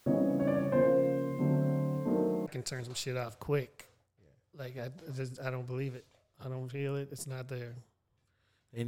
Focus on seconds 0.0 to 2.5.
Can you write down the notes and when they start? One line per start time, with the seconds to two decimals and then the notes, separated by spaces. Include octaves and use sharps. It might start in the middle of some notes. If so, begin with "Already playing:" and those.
0.06 C#3 E3 G3 C4 D#4 C#5
0.40 C#5
0.47 D5
0.54 C#5
0.72 C#3 F3 A#3 C5
1.39 D3 F#3 A3 C4
2.05 D#3 F#3 A3 D4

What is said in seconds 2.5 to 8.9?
can turn some shit off quick. Yeah. Like I, I just, I don't believe it. I don't feel it. It's not there. And